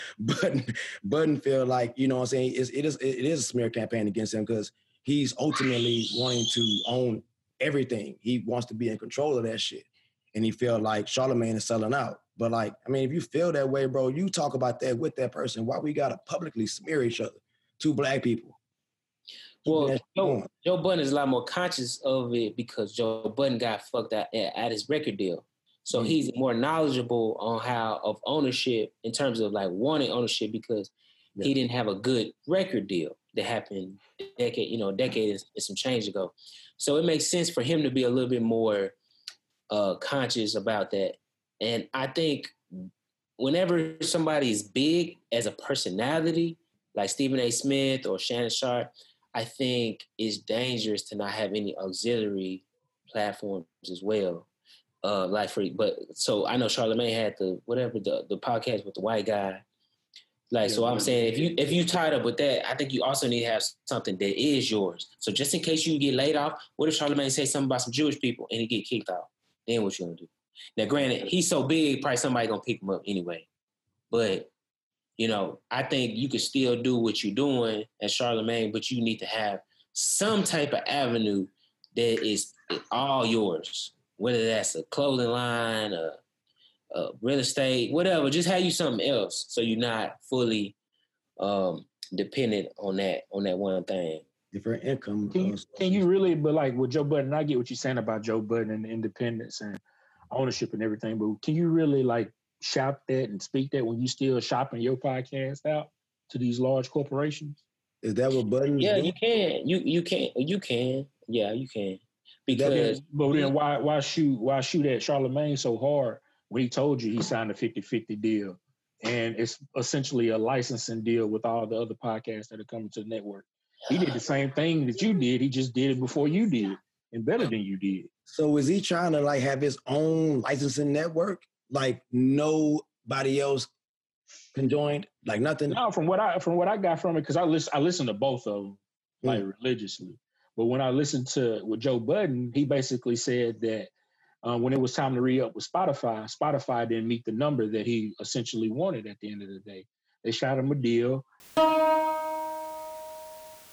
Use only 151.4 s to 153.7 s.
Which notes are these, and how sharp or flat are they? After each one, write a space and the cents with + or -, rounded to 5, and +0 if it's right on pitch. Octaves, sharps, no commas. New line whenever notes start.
D#4 +15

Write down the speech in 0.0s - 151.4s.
Budden Budden feel like you know what I'm saying. It's, it is it is a smear campaign against him because he's ultimately wanting to own everything. He wants to be in control of that shit, and he felt like Charlemagne is selling out. But like, I mean, if you feel that way, bro, you talk about that with that person. Why we gotta publicly smear each other? Two black people. Well, Joe. Joe Budden is a lot more conscious of it because Joe Budden got fucked out at, at his record deal. So Mhm. he's more knowledgeable on how of ownership in terms of like wanting ownership because Yeah. he didn't have a good record deal that happened a decade, you know, a decade and and some change ago. So it makes sense for him to be a little bit more uh, conscious about that. And I think whenever somebody is big as a personality, like Stephen A. Smith or Shannon Sharpe, I think it's dangerous to not have any auxiliary platforms as well. Uh, like for but so I know Charlemagne had the whatever the the podcast with the white guy. Like so, I'm saying if you if you tied up with that, I think you also need to have something that is yours. So just in case you get laid off, what if Charlemagne say something about some Jewish people and he get kicked out? Then what you gonna do? Now, granted, he's so big, probably somebody gonna pick him up anyway. But you know, I think you can still do what you're doing as Charlemagne, but you need to have some type of avenue that is all yours. Whether that's a clothing line, a, a real estate, whatever. Just have you something else, so you're not fully um, dependent on that on that one thing. Different income. Can you, uh, can you really, but like with Joe Budden, I get what you're saying about Joe Budden and independence and ownership and everything, but can you really like shout that and speak that when you still shopping your podcast out to these large corporations? Is that what Budden? Yeah, you can. You you can. You can. Yeah, you can. But then, Because but then why why shoot why shoot at Charlemagne so hard when he told you he signed a 50-50 deal and it's essentially a licensing deal with all the other podcasts that are coming to the network. He did the same thing that you did. He just did it before you did and better than you did. So is he trying to like have his own licensing network? Like nobody else can join? Like nothing? No, from what I from what I got from it, because I listen I listen to both of them like Mm. religiously. But when I listened to with Joe Budden, he basically said that uh, when it was time to re up with Spotify, Spotify didn't meet the number that he essentially wanted at the end of the day. They shot him a deal.